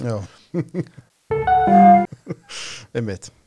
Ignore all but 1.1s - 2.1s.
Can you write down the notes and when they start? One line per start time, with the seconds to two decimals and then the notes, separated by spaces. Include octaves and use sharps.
1.30 C#2 A4
1.47 F#5
1.67 G3 F4 F5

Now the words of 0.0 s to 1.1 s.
Já,